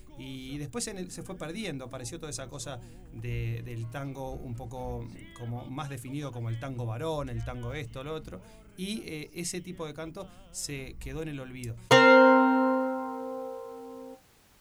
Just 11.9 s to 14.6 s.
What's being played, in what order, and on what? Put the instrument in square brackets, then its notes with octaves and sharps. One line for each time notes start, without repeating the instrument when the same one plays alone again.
[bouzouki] C4 A#4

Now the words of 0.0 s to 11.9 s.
Y después se fue perdiendo, apareció toda esa cosa de- del tango un poco como más definido como el tango varón, el tango esto, lo otro, y eh, ese tipo de canto se quedó en el olvido.